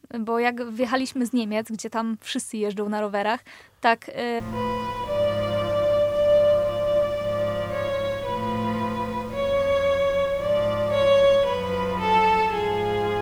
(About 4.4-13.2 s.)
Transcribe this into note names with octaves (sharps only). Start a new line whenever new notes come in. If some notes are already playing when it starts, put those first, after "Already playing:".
Already playing: A2 F3
B4
G#2 F3 D5
G#2 F3 D5
D5
G#2 F3
C#5
A2 F3 B4
F2 F3 C#5
G#2 F3 D5
C#5
F#2 F3 B4
A4
G#2 F3 G#4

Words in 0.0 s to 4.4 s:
bo jak wjechaliśmy z Niemiec, gdzie tam wszyscy jeżdżą na rowerach, tak